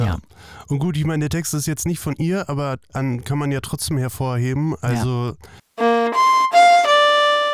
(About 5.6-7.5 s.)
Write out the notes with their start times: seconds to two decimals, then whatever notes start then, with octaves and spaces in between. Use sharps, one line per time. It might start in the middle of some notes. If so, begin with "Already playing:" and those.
5.79 A#3
6.14 C6
6.53 F5
6.87 D5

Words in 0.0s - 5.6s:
Ja. Und gut, ich meine, der Text ist jetzt nicht von ihr, aber an, kann man ja trotzdem hervorheben. Also